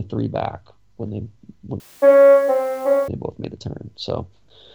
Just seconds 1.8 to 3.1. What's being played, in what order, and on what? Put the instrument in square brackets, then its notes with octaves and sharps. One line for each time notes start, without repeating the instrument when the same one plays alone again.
[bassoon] C#4
C4
C#4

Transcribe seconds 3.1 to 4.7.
they both made the turn. So,